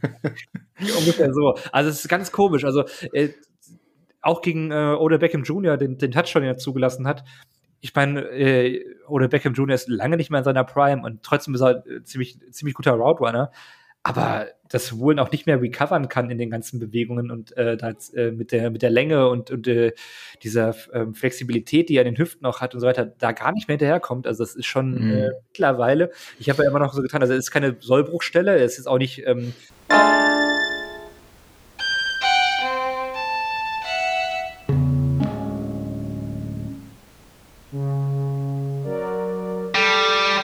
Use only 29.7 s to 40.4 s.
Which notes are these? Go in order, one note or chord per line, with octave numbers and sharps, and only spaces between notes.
G#3 A3 D4 F4 A6
G6
F#5 G5
C4
A5
E5 F#5
E2 C#3
D1 D#2 G#3 C#4
C#3
F#3 A#4 D5
G3 A4